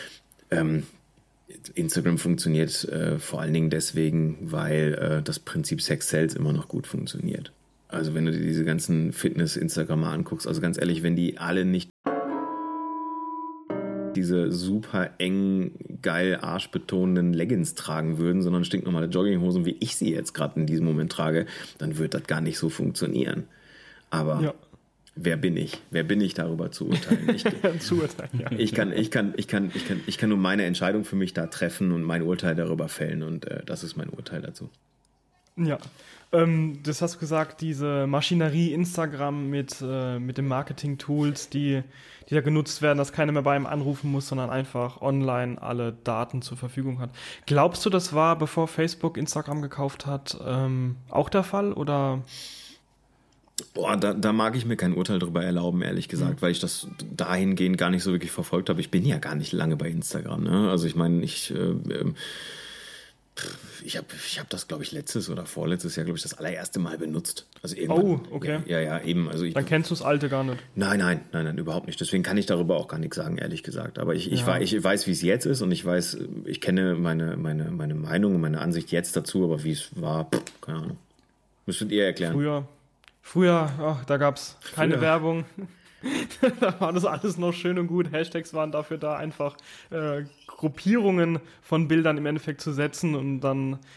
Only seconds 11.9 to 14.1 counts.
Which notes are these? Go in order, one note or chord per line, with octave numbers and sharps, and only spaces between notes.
C#4 A4 C5 F5 F#5
D#4 E4 G#4
B1 G3 D#4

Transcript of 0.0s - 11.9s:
Ähm, Instagram funktioniert äh, vor allen Dingen deswegen, weil äh, das Prinzip Sex Sales immer noch gut funktioniert. Also wenn du dir diese ganzen Fitness-Instagrammer anguckst, also ganz ehrlich, wenn die alle nicht